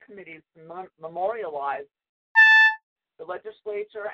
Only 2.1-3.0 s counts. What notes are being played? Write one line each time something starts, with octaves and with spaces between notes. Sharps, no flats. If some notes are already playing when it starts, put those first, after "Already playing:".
A5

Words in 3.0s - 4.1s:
the legislature